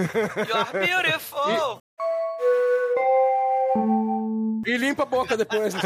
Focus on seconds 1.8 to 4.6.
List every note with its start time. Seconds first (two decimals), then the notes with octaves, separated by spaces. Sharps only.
2.00 E5 C#6
2.40 B4
2.97 C5 G5
3.75 A3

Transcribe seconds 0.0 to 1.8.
You're beautiful!